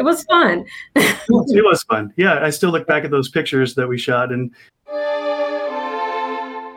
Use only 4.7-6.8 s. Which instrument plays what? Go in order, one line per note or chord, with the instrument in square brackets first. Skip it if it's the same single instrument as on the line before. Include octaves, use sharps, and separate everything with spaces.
[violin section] D4 G#4 D5
C4 F4 A4